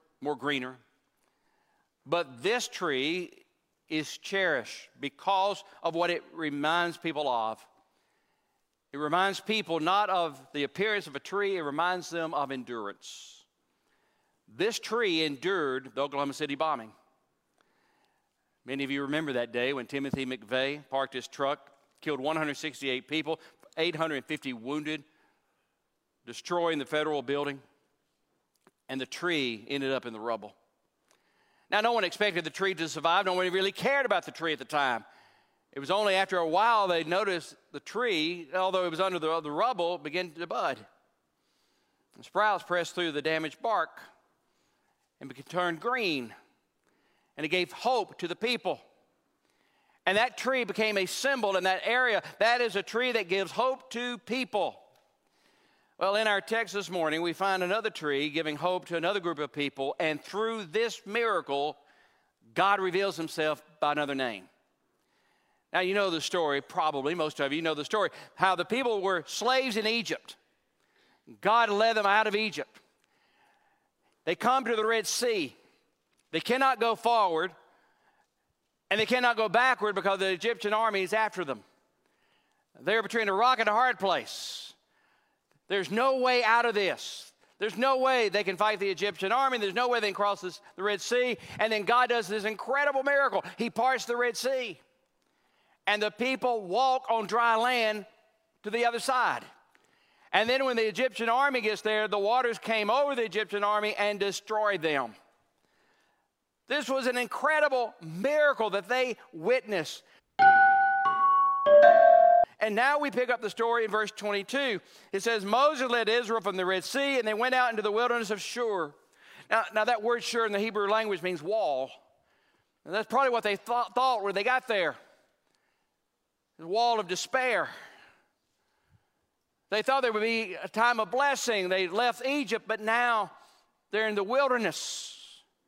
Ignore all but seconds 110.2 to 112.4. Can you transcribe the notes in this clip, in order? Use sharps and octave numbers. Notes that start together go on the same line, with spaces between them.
G5 F#6
C#6
D5
E5 F5 G6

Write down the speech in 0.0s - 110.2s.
more greener. But this tree is cherished because of what it reminds people of. It reminds people not of the appearance of a tree, it reminds them of endurance. This tree endured the Oklahoma City bombing. Many of you remember that day when Timothy McVeigh parked his truck, killed 168 people, 850 wounded, destroying the federal building, and the tree ended up in the rubble. Now, no one expected the tree to survive. No one really cared about the tree at the time. It was only after a while they noticed the tree, although it was under the, the rubble, began to bud. The sprouts pressed through the damaged bark and turned green and it gave hope to the people. And that tree became a symbol in that area. That is a tree that gives hope to people. Well, in our text this morning, we find another tree giving hope to another group of people, and through this miracle, God reveals himself by another name. Now, you know the story, probably, most of you know the story, how the people were slaves in Egypt. God led them out of Egypt. They come to the Red Sea. They cannot go forward and they cannot go backward because the Egyptian army is after them. They're between a rock and a hard place. There's no way out of this. There's no way they can fight the Egyptian army. There's no way they can cross this, the Red Sea. And then God does this incredible miracle. He parts the Red Sea. And the people walk on dry land to the other side. And then when the Egyptian army gets there, the waters came over the Egyptian army and destroyed them. This was an incredible miracle that they witnessed.